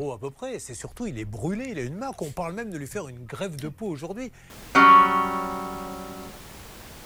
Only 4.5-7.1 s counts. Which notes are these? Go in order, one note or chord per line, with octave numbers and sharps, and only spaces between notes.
F#3 G3 C#4